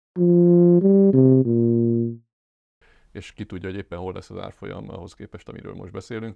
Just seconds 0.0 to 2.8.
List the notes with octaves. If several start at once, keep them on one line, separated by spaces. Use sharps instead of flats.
F3
G3
C3
A#2